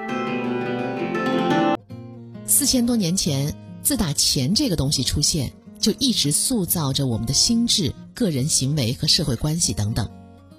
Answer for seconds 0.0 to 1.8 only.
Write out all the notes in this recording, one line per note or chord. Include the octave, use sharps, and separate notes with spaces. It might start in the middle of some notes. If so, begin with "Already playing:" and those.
Already playing: A3 G4 E5
B2 C5
G3 B3
B2
G3 B3
C3
F3 A3
C3 A4
C4
F3 A3
C4
E3 D4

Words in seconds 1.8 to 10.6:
四千多年前，自打钱这个东西出现，就一直塑造着我们的心智、个人行为和社会关系等等。